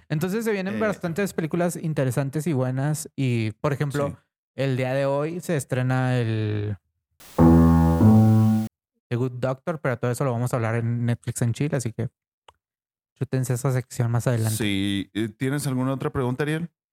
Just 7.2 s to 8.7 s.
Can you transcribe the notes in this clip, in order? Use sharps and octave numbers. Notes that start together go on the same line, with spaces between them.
E2
A2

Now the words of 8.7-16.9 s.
The Good Doctor, pero todo eso lo vamos a hablar en Netflix en Chile, así que chútense esa sección más adelante. Sí. Eh, ¿Tienes alguna otra pregunta, Ariel?